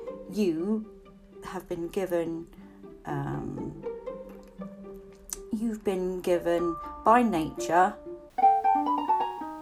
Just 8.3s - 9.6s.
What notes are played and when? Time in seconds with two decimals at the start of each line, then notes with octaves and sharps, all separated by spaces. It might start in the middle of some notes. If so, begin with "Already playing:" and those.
8.38 F#5
8.42 A4 F5 G5
8.64 G5 A5
8.75 D4
8.86 B5
8.98 A#5
9.08 F#4 A5
9.20 G#5 A#5
9.41 D#4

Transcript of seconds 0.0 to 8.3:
you have been given. Um, you've been given by nature